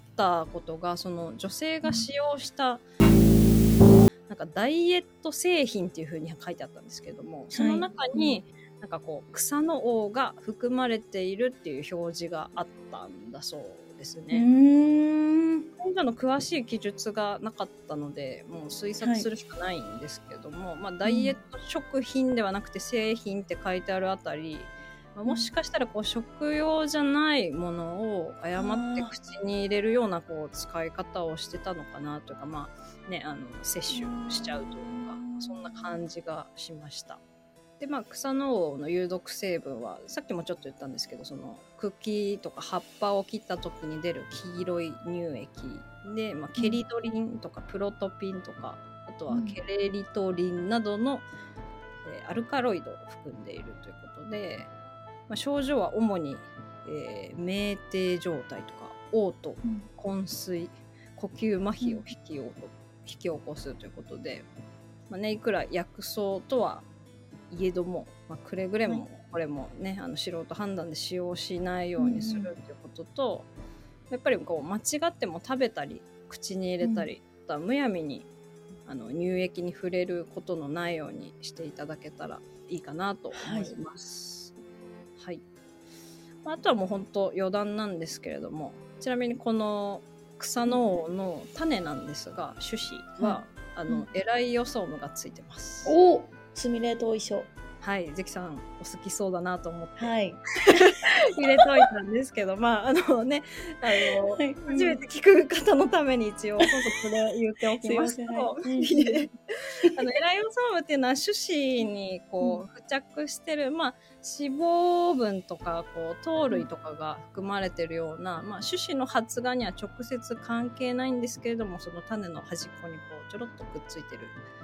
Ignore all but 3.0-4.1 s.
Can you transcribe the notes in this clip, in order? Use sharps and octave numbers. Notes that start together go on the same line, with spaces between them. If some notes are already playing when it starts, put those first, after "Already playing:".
Already playing: A1 A2 G3
A1 A2 G3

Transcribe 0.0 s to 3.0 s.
たことがその女性が使用した